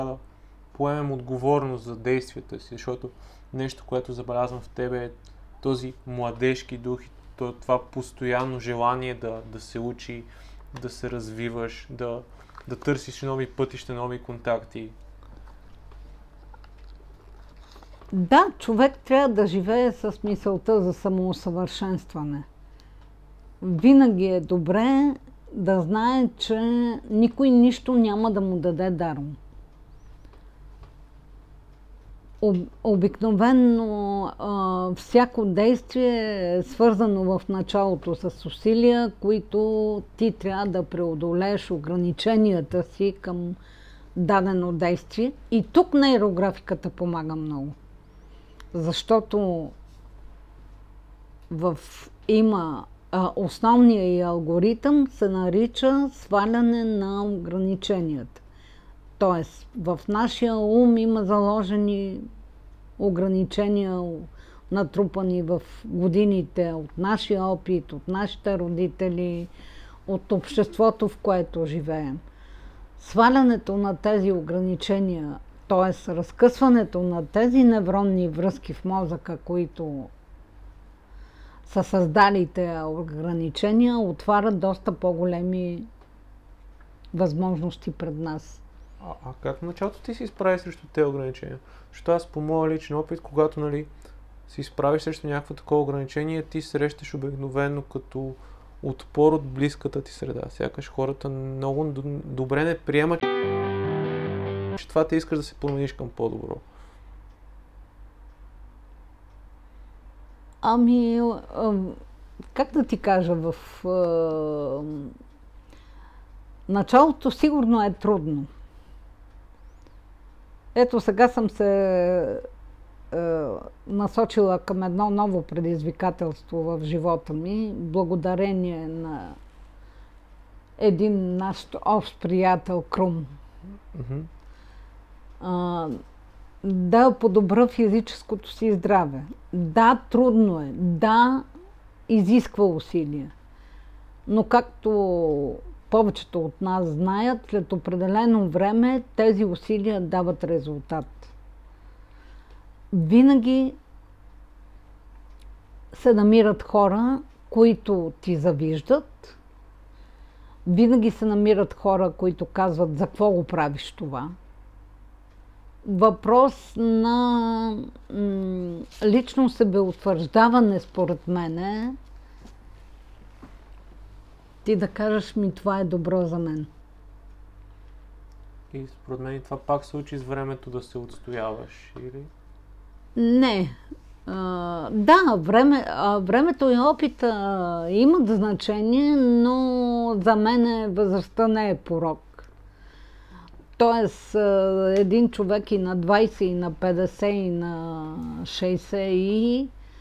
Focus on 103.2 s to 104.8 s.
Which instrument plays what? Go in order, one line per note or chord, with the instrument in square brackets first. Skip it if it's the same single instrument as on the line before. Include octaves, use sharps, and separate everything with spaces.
[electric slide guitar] B3 [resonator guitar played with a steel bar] G4
[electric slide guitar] G2
G3
D#3
B3
G2
G3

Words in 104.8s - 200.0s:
че това те искаш да се промениш към по-добро. Ами, как да ти кажа, в началото сигурно е трудно. Ето сега съм се е, насочила към едно ново предизвикателство в живота ми, благодарение на един наш общ приятел Крум. Mm-hmm. А, да подобра физическото си здраве. Да, трудно е. Да, изисква усилия. Но както повечето от нас знаят, след определено време тези усилия дават резултат. Винаги се намират хора, които ти завиждат. Винаги се намират хора, които казват за какво го правиш това. Въпрос на м- лично себеутвърждаване, според мен, е ти да кажеш ми това е добро за мен. И според мен това пак се учи с времето да се отстояваш, или? Не. А, да, време, а, времето и опита имат значение, но за мен възрастта не е порок. Тоест, един човек и на 20, и на 50, и на 60 и